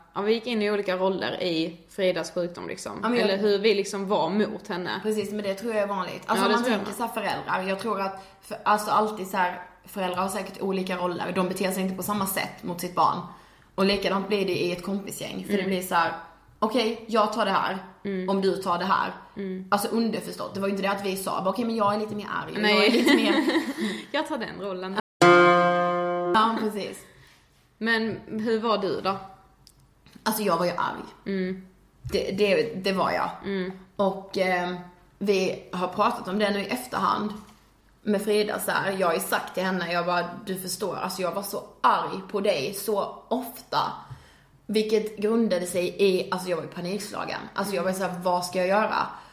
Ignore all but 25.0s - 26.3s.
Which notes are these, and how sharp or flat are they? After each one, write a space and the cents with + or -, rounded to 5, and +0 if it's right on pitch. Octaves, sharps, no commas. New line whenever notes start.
F3 +10